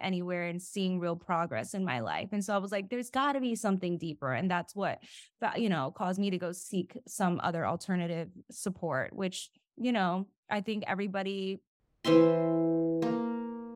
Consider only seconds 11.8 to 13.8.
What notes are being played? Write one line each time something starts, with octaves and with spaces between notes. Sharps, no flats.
E3 C5 E5 C6
A#3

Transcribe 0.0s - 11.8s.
anywhere and seeing real progress in my life. And so I was like, there's got to be something deeper. And that's what, you know, caused me to go seek some other alternative support, which, you know, I think everybody